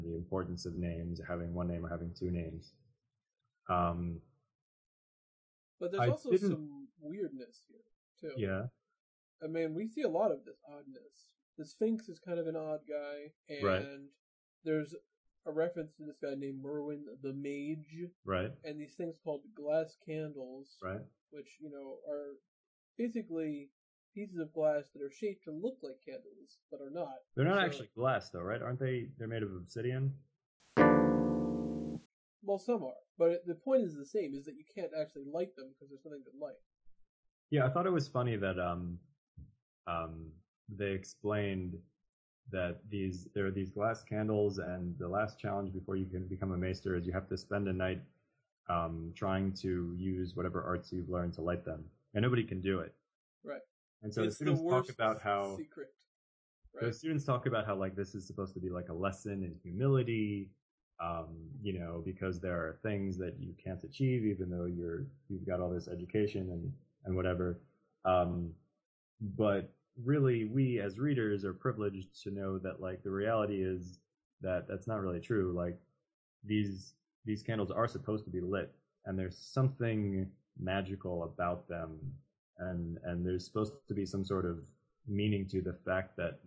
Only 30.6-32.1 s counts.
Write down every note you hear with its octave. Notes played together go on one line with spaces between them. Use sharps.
D#2 D3 F3 D4 B4 D5